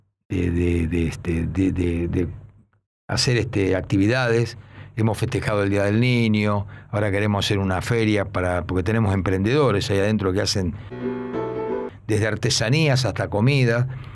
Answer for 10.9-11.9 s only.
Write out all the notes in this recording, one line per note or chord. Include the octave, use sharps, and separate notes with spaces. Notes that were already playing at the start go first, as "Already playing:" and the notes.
Already playing: B1 B2 G3
B2 G3
B1 E4 A4
E4 A4
B2 G3 B4